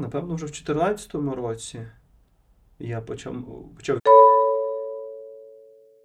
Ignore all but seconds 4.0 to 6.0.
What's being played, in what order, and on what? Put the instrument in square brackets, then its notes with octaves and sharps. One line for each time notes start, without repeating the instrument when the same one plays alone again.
[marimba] A4 C#5 B5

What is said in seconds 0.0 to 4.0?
напевно, вже в 2014 році я почав, почав